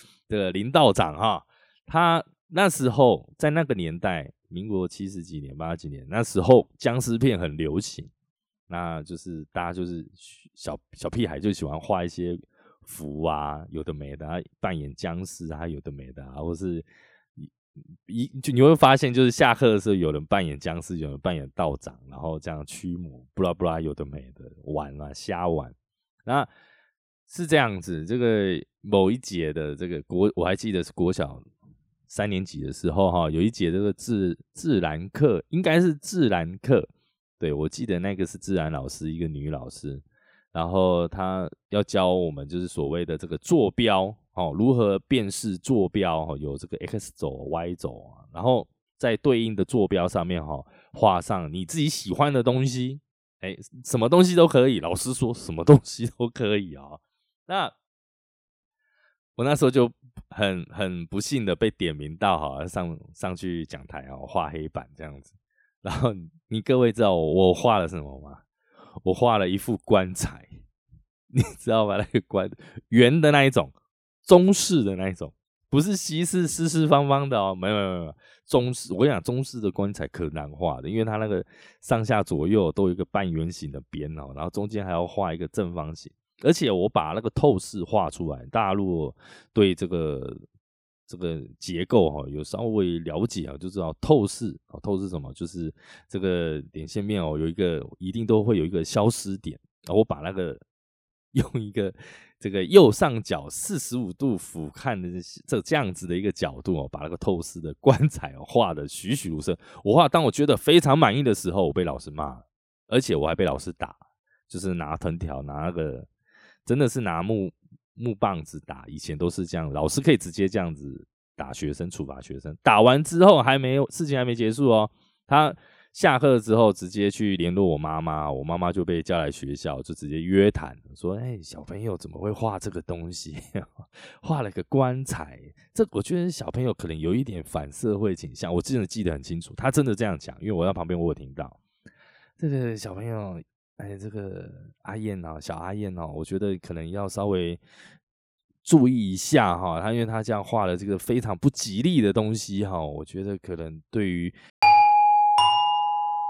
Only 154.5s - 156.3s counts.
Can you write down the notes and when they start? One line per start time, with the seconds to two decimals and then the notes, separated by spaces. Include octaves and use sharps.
154.62 G#5
155.38 B5